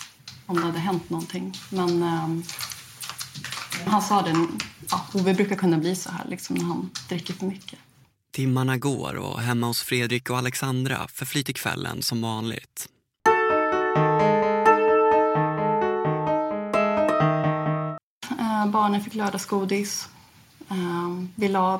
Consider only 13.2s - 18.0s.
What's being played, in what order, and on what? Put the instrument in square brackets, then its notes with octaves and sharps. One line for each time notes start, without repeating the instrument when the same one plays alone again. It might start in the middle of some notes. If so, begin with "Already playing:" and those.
[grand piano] F#4 [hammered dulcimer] A4
[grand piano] D#4
F#4
D#3
G#3
G#3
[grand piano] D#4 [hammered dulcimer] A4
[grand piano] D#4
D#4
D#3
G#3
F#4
D#3
D#4
G#3
[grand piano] G#3 [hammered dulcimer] E5
[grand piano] D#4
[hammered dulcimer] D#5
[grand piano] D#3
D#3
D#3